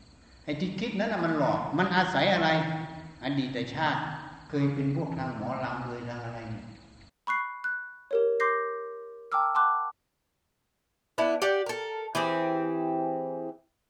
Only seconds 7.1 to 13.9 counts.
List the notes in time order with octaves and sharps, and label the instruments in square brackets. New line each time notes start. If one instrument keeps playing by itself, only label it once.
[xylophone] B5 C#6 F#6 C7
F#6
G4 A#4 C#5
C6 D6 G6 A#6 C7
G5 A5 A#5 D6 E6 F6
F#5 A5 C6 D6 F#6
[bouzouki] B3 D4 E4
G4 D5 F#5
A4 A#4
E3 C4 G4 G#4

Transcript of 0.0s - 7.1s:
ไอ้ที่คิดนั้นน่ะมันหลอก มันอาศัยอะไรอดีตชาติเคยเป็นพวกทางหมอลำเคยทางอะไรเนี่ย